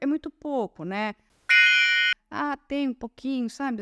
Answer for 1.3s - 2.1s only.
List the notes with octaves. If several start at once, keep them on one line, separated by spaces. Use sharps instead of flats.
F#6 A#6 C7 D7 D#7 F#7
G7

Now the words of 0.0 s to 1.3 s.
é, muito pouco, né?